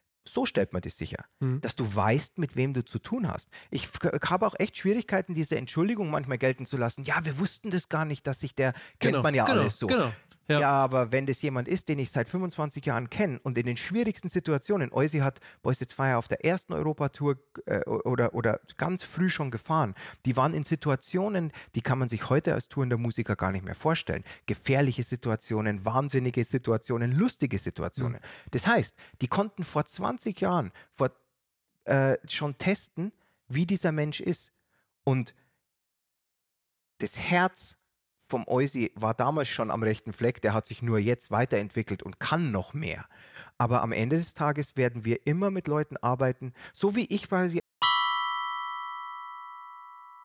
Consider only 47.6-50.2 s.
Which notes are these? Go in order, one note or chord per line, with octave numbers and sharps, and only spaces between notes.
B5 C#6 D6 E6 B6 G7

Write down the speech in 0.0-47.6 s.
So stellt man das sicher, dass du weißt, mit wem du zu tun hast. Ich habe auch echt Schwierigkeiten, diese Entschuldigung manchmal gelten zu lassen. Ja, wir wussten das gar nicht, dass sich der, kennt man ja genau, alles so. Genau. Ja. ja. aber wenn das jemand ist, den ich seit 25 Jahren kenne und in den schwierigsten Situationen, Eusi hat Boys jetzt war ja auf der ersten Europatour äh, oder, oder ganz früh schon gefahren, die waren in Situationen, die kann man sich heute als tourender Musiker gar nicht mehr vorstellen. Gefährliche Situationen, wahnsinnige Situationen, lustige Situationen. Mhm. Das heißt, die konnten vor 20 Jahren vor, äh, schon testen, wie dieser Mensch ist. Und das Herz vom Eusi war damals schon am rechten Fleck, der hat sich nur jetzt weiterentwickelt und kann noch mehr. Aber am Ende des Tages werden wir immer mit Leuten arbeiten, so wie ich quasi